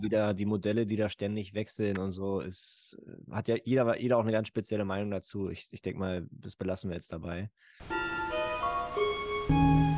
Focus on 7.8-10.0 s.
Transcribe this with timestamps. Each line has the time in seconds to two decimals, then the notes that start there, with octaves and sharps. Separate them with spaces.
7.90 E4 F4 A5 F6
8.31 B4 D#5
8.63 F5 C#6
8.97 G#4 C#6
9.49 D1 D#3 C#4 G#5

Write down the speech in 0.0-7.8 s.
die da, die Modelle, die da ständig wechseln und so, ist, hat ja jeder, jeder auch eine ganz spezielle Meinung dazu. Ich, ich denke mal, das belassen wir jetzt dabei.